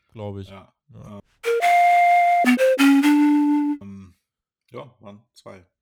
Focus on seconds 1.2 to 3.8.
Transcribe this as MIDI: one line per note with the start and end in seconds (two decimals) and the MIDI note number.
1.45 1.61 70
1.61 2.45 77
2.45 2.54 59
2.58 2.74 72
2.78 3.02 61
3.03 3.71 62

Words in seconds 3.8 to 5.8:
Ähm, ja, waren zwei.